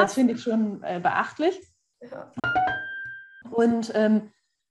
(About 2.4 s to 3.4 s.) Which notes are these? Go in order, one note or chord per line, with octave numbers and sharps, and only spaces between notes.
F6
F#5
G6